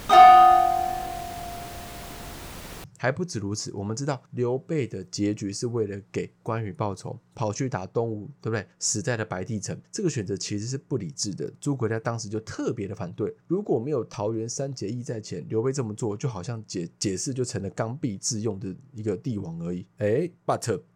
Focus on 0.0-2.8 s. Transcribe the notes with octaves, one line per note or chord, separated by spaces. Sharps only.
F4 F#5 G5 D#6